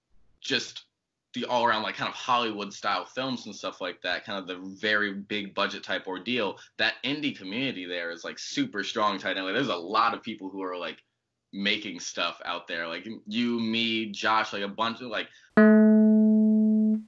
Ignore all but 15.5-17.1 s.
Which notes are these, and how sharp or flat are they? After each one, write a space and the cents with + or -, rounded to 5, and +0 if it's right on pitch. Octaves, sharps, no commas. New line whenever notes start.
A3 -30